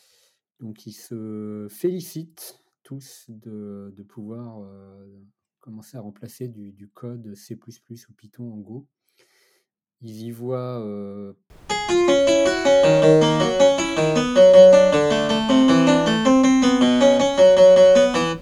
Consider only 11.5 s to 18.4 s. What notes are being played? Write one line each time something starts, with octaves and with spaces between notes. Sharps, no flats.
G#4
F4
C#4
E4
F#4
C#4
D#3
D#3
A#3
F#3
C#4
E4
D#3
B3
F#3
F#3
D4
D3
A3
A3
C3
E3
D4
A3
C4
C4
B3
B2
C#4
C#4
F#3
F#3
F#3
B3
E3